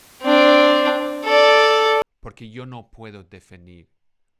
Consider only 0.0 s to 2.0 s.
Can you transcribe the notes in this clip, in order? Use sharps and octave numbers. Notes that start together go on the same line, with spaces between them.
C4 D4
A4 D5